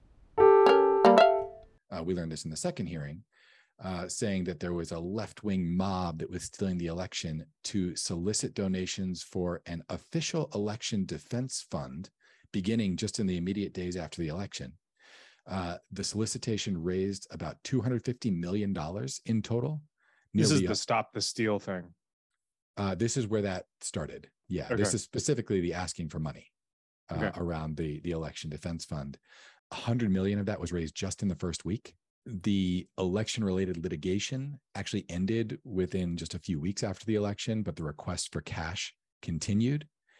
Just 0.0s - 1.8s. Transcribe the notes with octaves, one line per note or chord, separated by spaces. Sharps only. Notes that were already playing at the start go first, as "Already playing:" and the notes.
G4 A4
C#4 A#4
G3 A#3
E5 F5